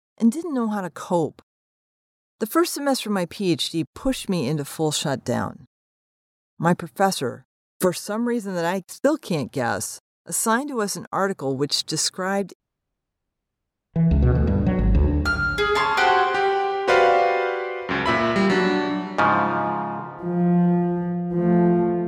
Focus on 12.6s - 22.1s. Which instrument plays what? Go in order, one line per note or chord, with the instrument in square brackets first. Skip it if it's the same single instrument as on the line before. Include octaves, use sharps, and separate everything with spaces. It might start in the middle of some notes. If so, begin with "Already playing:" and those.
[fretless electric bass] E3
C#2
B2
D2
G2
F#3
G#1
D2
[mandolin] F6
G#4
C#4 A5 C6
F#4 G4 C5 F#5
[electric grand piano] G4
F#4 G4 B4 C5 D5 F5
C#2 F#2
A#2 E5 B5
G3
F#3 D4
[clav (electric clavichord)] G#2 C#3 F3
[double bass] F3
F3 A3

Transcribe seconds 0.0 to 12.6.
and didn't know how to cope. The first semester of my PhD pushed me into full shutdown. My professor, for some reason that I still can't guess, assigned to us an article which described